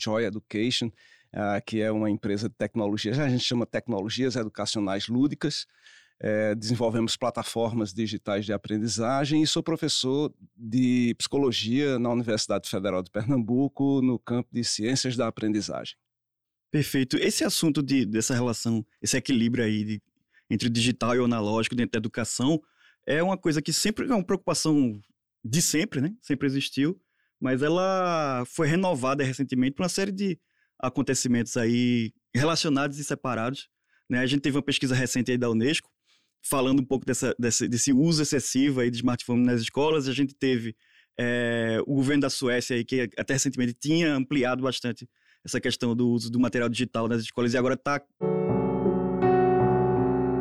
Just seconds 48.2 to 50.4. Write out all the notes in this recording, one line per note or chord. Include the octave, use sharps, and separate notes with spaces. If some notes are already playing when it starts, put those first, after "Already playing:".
Already playing: D#3 F#3 A4
C2
F#3
C3 F#4
C2
C3